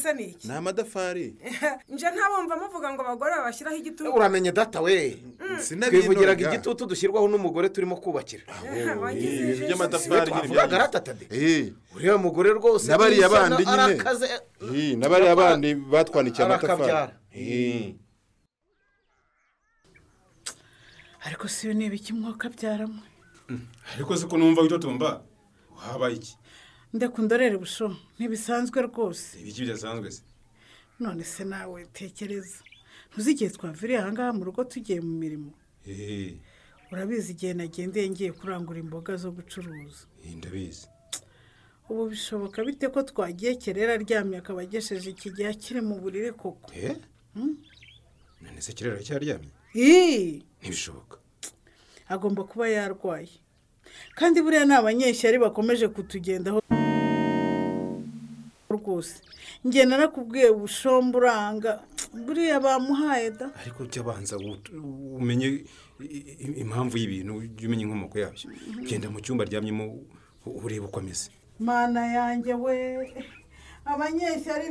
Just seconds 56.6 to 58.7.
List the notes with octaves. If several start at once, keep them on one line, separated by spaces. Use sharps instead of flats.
F#2 D3 A3 A#3 D#4